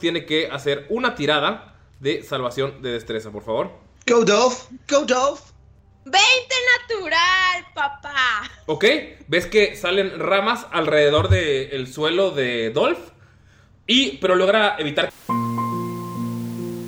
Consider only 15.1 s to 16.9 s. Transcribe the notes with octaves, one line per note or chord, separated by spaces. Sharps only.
A#2 C6
C6
F3
A#2
F3